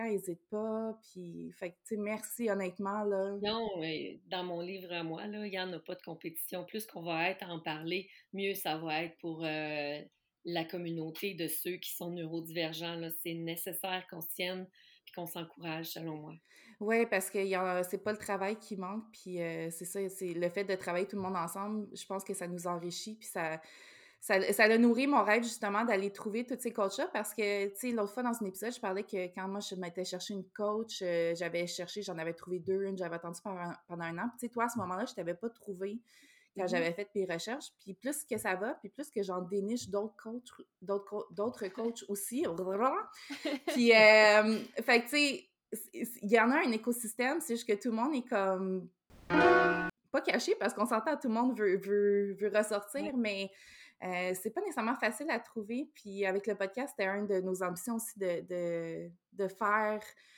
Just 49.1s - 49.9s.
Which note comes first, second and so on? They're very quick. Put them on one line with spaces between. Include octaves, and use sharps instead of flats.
F3 D#4 B4 F4 F#4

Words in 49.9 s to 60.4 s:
pas caché parce qu'on s'entend, tout le monde veut, veut, veut ressortir, mais euh, c'est pas nécessairement facile à trouver. Puis avec le podcast, c'était une de nos ambitions aussi de, de, de, faire